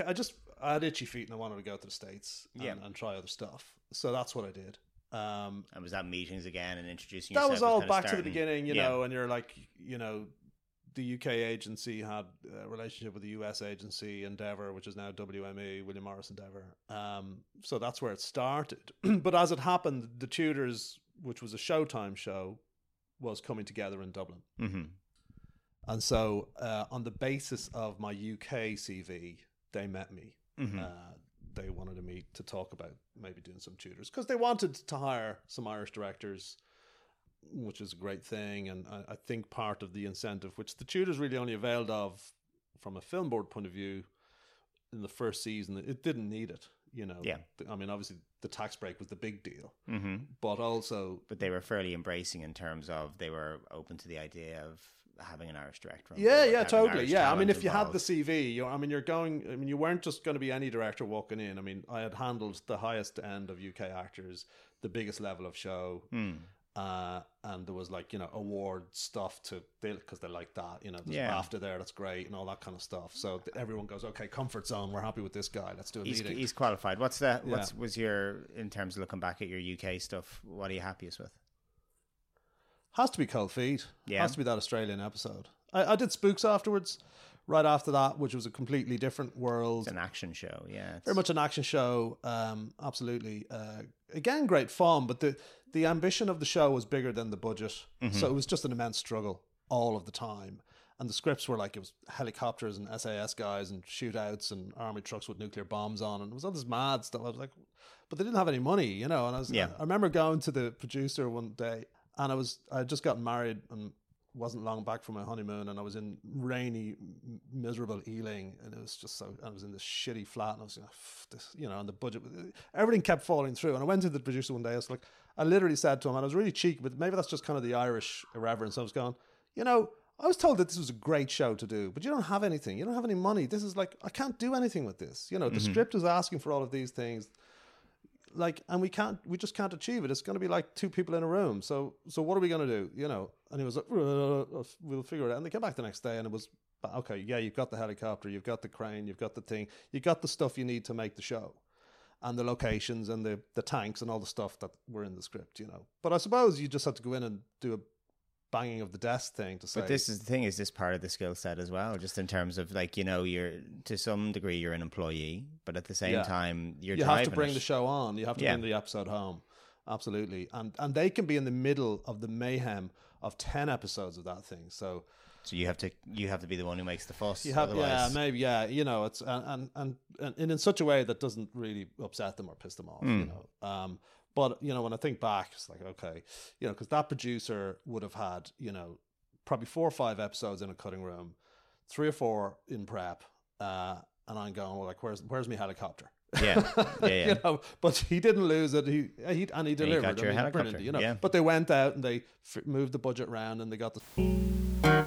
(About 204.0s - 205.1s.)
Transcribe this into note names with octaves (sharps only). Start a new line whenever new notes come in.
B1 F#3 G#3
D#3 F#3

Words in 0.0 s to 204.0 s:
I just I had itchy feet and I wanted to go to the states and, Yeah. and try other stuff. So that's what I did. Um, and was that meetings again and introducing? that was all of back to the beginning, you Yeah. know, and you're like, you know, the UK agency had a relationship with the US agency Endeavour, which is now WME, William Morris Endeavour. Um, so that's where it started. but as it happened, the Tudors, which was a Showtime show, was coming together in Dublin. Mhm. And so, uh, on the basis of my UK CV, they met me. Mm-hmm. Uh, they wanted to meet to talk about maybe doing some Tudors because they wanted to hire some Irish directors, which is a great thing. And I, I think part of the incentive, which the Tudors really only availed of from a film board point of view in the first season, it didn't need it. You know, Yeah. I mean, obviously the tax break was the big deal, mm-hmm. but also But they were fairly embracing in terms of they were open to the idea of having an Irish director. on Yeah, yeah, totally. Irish Yeah, I mean, if you had the. CV, you I mean, you're going. I mean, you weren't just going to be any director walking in. I mean, I had handled the highest end of UK actors, the biggest level of show, Hmm. Uh, and there was like you know award stuff to because they like that. You know, there's Yeah. after there that's great and all that kind of stuff. So everyone goes, okay, comfort zone. We're happy with this guy. Let's do a he's, meeting. he's qualified. What's that? Yeah. What's was your in terms of looking back at your UK stuff? What are you happiest with? Has to be Cold Feet. Yeah. Has to be that Australian episode. I, I did Spooks afterwards, right after that, which was a completely different world. It's an action show. Yeah, very much an action show. Um, absolutely. Uh, again, great fun, but the the ambition of the show was bigger than the budget, so it was just an immense struggle all of the time. And the scripts were like it was helicopters and SAS guys and shootouts and army trucks with nuclear bombs on, and it was all this mad stuff. I was like, but they didn't have any money, you know. And I was, Yeah. I remember going to the producer one day, and I was I had just gotten married and wasn't long back from my honeymoon and I was in rainy, miserable Ealing and it was just so, I was in this shitty flat and I was like, this, you know, and the budget, everything kept falling through. And I went to the producer one day, I was like, I literally said to him, and I was really cheeky, but maybe that's just kind of the Irish irreverence. I was going, you know, I was told that this was a great show to do, but you don't have anything. You don't have any money. This is like, I can't do anything with this. You know, the mm-hmm. script is asking for all of these things like and we can't we just can't achieve it. It's going to be like two people in a room. So so what are we going to do you know? And he was like "Uh, we'll figure it out. And they came back the next day and it was okay yeah you've got the helicopter you've got the crane you've got the thing you got the stuff you need to make the show and the locations and the the tanks and all the stuff that were in the script you know? But i suppose you just have to go in and do a banging of the desk thing to say But this is the thing: is this part of the skill set as well? Just in terms of like you know, you're to some degree you're an employee, but at the same Yeah. time you're you have to bring it. the show on. You have to Yeah. bring the episode home. Absolutely. And and they can be in the middle of the mayhem of 10 episodes of that thing. So So you have to you have to be the one who makes the fuss. you have yeah, otherwise, maybe yeah, you know, it's and and and, and in such a way that doesn't really upset them or piss them off, Hmm. you know. Um but you know, when I think back, it's like okay, you know, because that producer would have had, you know, probably four or five episodes in a cutting room, three or four in prep, uh, and I'm going, well, like, where's where's my helicopter? yeah, yeah, yeah. you know, but he didn't lose it. He, he and he delivered. got your I mean, helicopter, you know. yeah. But they went out and they f- moved the budget around and they got the